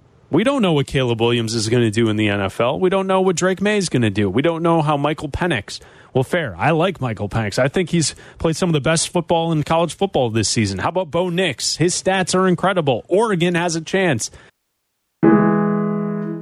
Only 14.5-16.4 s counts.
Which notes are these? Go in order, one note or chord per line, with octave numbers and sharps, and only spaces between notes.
E3 G#3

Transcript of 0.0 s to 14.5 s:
We don't know what Caleb Williams is going to do in the NFL. We don't know what Drake Maye is going to do. We don't know how Michael Penix will fare. I like Michael Penix. I think he's played some of the best football in college football this season. How about Bo Nix? His stats are incredible. Oregon has a chance